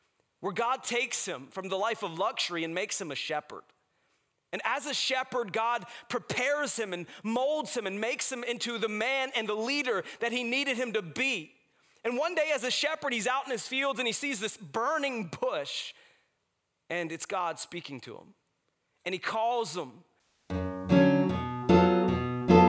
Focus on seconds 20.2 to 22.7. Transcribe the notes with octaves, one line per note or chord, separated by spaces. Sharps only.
F#2
D3 F#3 C#4
B2
F#3 B3 F4 A4
B2
F#3 B3 F4 A4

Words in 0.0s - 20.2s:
where God takes him from the life of luxury and makes him a shepherd. And as a shepherd, God prepares him and molds him and makes him into the man and the leader that he needed him to be. And one day, as a shepherd, he's out in his fields and he sees this burning bush, and it's God speaking to him. And he calls them